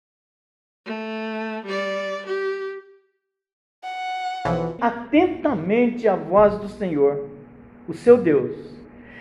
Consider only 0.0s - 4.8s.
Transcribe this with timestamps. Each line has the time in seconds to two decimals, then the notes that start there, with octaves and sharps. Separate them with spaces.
0.86 A3
1.65 G3 D5
2.27 G4
3.84 F#5
4.45 B1 E3 F3